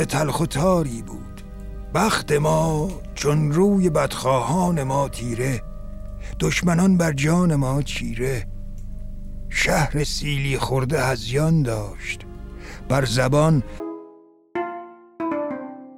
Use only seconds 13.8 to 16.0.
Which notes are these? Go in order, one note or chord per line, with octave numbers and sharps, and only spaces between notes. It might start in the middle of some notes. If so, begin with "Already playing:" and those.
Already playing: E4 G#4
F4
E4
D4
C4